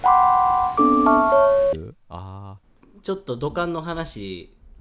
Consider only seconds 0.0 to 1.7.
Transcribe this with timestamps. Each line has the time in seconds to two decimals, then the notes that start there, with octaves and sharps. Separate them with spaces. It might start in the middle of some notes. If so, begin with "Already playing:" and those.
0.04 F#5 G5 B5 C6 D6
0.77 B3 C4 D4 A4 D6
1.06 E5 A5 C#6 F6
1.32 C#5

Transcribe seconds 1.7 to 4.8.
いう、あちょっと土管の話